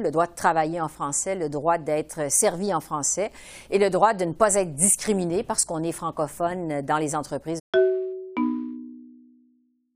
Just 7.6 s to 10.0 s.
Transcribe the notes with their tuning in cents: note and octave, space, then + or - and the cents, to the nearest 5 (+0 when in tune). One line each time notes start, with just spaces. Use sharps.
F#4 +25 E5 -30
B3 +0 D#4 -20